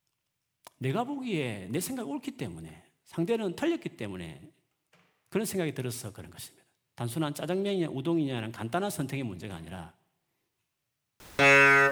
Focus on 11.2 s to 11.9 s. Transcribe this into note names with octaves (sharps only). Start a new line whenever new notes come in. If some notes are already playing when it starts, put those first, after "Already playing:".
C#3